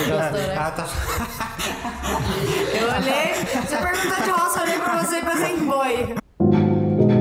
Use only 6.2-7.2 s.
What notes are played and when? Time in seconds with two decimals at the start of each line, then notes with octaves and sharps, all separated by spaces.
6.40 G#2 D#3 F#3 B3 F4
6.98 B2 G#3 D#4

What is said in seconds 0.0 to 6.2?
eu Já... Ah, tá. Eu olhei, você perguntou de roça, eu olhei pra você e pensei em boi.